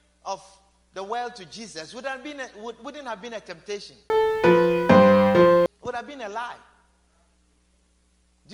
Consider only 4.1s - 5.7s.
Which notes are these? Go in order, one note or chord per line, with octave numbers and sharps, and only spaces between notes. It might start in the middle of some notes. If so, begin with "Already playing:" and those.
Already playing: A4
F3 B4
G2 C5
F3 C5